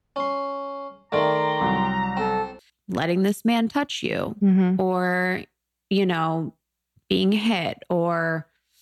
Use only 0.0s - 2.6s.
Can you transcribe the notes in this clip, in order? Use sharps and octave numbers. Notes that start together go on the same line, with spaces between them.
C#4 C6
D#3 A3 A#4 D5 G5 A#5 C6 D6
C2 F#3
C4 A4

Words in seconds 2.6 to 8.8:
letting this man touch you mm-hmm. or, you know, being hit or